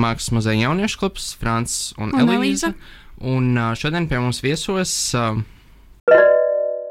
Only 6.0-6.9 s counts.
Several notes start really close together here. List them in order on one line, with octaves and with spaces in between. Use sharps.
B4 D#5 F#4 D5